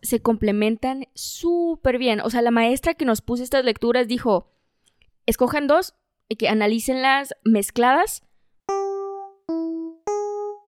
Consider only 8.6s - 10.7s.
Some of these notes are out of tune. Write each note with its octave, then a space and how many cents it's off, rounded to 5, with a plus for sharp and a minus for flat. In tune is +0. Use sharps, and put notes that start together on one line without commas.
G4 +5
E4 -15
G#4 -10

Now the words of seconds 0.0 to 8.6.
se complementan súper bien. O sea, la maestra que nos puso estas lecturas dijo, escojan dos y que analícenlas mezcladas